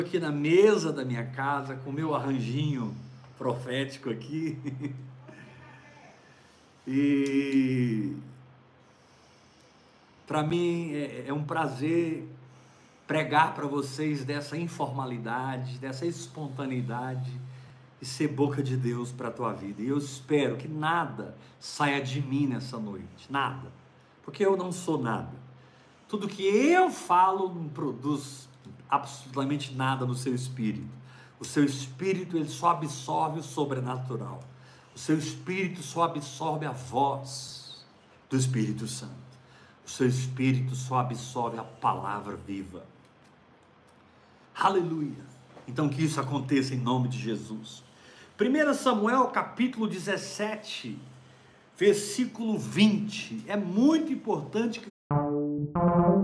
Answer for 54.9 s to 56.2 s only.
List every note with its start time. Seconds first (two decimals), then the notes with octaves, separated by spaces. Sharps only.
55.11 D3
55.75 F3
55.88 F3
55.99 F3
56.07 G3